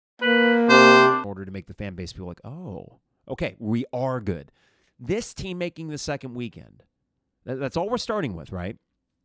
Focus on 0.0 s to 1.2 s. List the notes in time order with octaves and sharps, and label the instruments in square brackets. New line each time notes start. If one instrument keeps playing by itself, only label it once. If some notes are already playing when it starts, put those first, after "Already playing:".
[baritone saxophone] A#3 [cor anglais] B4
[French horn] C3 [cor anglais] D4 [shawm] C5